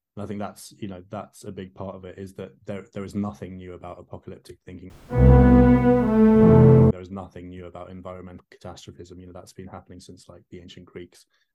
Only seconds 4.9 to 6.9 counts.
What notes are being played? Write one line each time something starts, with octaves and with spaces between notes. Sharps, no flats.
C2 C3 B3
A3
F1 E2 C3